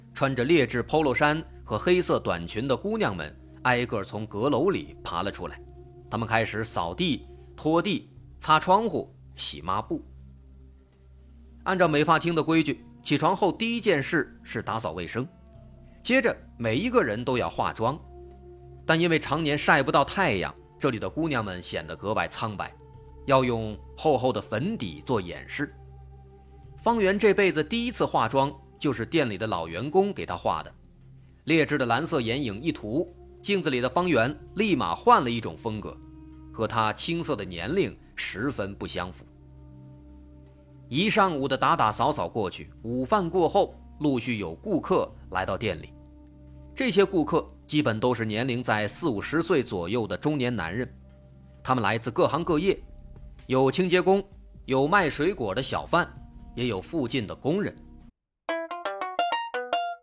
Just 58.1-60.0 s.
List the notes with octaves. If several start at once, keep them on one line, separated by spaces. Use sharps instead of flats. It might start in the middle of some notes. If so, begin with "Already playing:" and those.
E4
F4
G3
F#4
F5
A#5
B3
F5